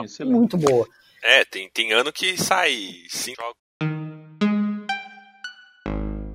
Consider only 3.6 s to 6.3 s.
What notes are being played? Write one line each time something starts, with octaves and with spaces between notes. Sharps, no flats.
D#3
G#3
G5
F#6
G#1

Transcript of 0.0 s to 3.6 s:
muito boa. É, tem, tem ano que sai cinco jogos.